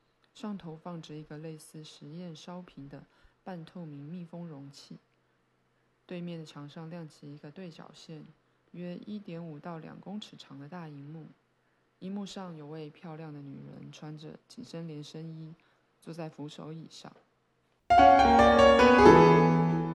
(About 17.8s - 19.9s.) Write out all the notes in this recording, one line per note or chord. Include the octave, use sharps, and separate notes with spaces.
F5
C#4 F#5
G5
A#3
D5
C#4
C#5
B3 B4
G#4
E3 A4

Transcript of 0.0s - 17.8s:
上头放着一个类似实验烧瓶的半透明密封容器，对面的墙上亮起一个对角线约一点五到两公尺长的大荧幕，荧幕上有位漂亮的女人穿着紧身连身衣，坐在扶手椅上，